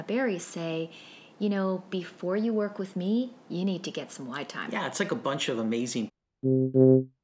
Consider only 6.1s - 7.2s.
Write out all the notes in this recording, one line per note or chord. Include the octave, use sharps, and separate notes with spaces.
C3
C3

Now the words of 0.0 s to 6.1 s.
Barry say, you know, before you work with me, you need to get some Y time. Yeah, it's like a bunch of amazing